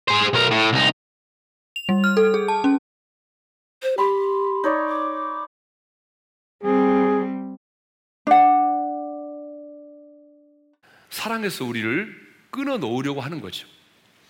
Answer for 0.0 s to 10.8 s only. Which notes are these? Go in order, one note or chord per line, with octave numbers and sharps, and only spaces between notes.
G#4 C5
B1 A#4
A2
C2 D#4
F7
G3
F6
A4
G#4
A5
C#4
C5
G4 B5 C6
D#4 C#5 D5
D6
G3 C4 G#4
D4 F#5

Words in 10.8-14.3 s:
사랑에서 우리를 끊어 놓으려고 하는 거죠.